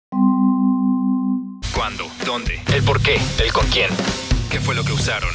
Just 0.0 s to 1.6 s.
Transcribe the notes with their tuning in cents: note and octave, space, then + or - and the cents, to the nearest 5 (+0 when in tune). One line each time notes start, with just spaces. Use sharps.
G3 +0 C4 -45 C6 +0